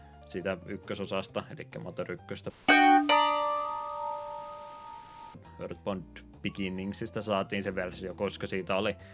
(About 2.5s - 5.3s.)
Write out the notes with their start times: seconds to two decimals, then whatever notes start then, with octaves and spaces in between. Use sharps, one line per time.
2.69 D4 F#4 G5
3.09 D5 A5 A#5 D#6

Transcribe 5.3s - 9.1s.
Earthbound Beginningsista saatiin se versio, koska siitä oli